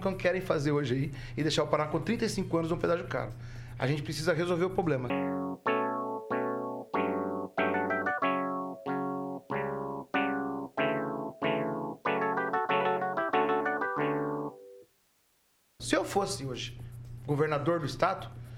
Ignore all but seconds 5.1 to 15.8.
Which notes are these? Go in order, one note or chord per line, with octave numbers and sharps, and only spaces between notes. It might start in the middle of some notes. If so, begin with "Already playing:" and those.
Already playing: F#2 C#3 F#3 C#4
B2 A3 C#4 A4 C#5
B2 A3 C#4
G2 F#3 A3 C#4
G2 F#3 A3 C#4 E5 G5
F#5 A5
E5 G5
D5 F#5
C#3 F#3 C#4 C#5 E5
C#3 F#3 C#4
C#2 C#3 G3
C#2 C#3 G3 D5 F#5
D2 C#3 E3 A3 E5 G5
D2 C#3 E3 A3
C#3 F#3 A3 C#4 B4 D5
A4 C#5
G4 B4
F#4 A4
C#3 F#3 A3 C#4 F#4 A4
B4
F#4 A4
F#4
E4 G4
D2 D3 A3 C#4 F#4 A4
F#4 A4
D5 F#5
G4 B4
D2 D3 A3 C#4